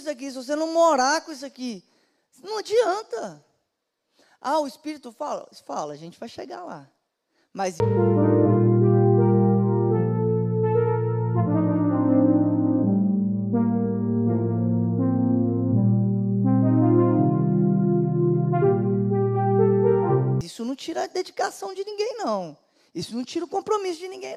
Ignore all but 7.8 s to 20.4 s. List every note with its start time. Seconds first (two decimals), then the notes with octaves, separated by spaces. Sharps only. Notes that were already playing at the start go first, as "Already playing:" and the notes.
Already playing: A2 G3 A4 A#4
7.96 F4
8.16 D4
8.21 D#4
8.45 A#2 G3 F4
8.81 G4
9.18 A#4
9.90 A#2 F3 A4
10.63 A4
10.74 A#4
10.85 A4
11.35 A2 F3 F4
11.46 D4
11.53 D#4
11.66 D4
11.71 D#4
11.84 D4
11.90 C4
12.07 C4
12.81 A2 G3
13.53 A#3
14.26 A2 F3 A#3
14.98 C4
15.71 A#2 G3
16.44 C4
16.62 D#4
16.80 F4
16.98 F4
17.16 C3 D#3 G3
18.52 F4
18.61 A#2 G3 G4
19.10 G4
19.34 G4
19.58 A4
19.83 A#4
20.02 F4
20.07 C3 G3 G4